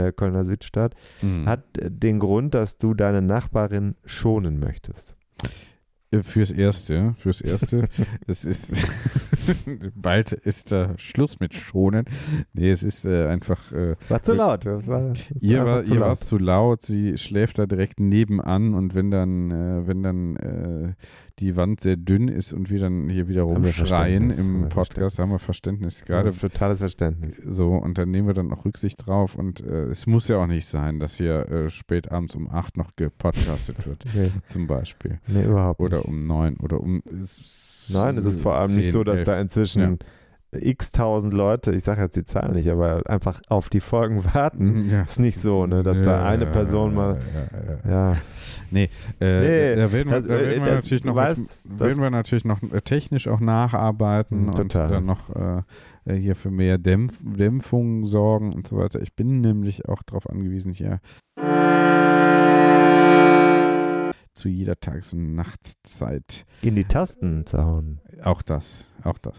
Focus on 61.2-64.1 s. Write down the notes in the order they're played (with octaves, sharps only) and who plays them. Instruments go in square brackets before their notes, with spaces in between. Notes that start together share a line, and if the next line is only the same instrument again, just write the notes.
[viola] D3 F3